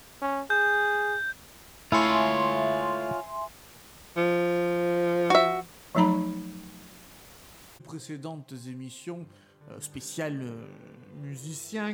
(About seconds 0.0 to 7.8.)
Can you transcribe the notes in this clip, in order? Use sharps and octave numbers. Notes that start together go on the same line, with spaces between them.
C#4
G#4 G6
A3 E4 F4 A4 C#5 E5 G#5 C6
F3
F#4 E5
F3 F#3 A3 D#4 A#5 B5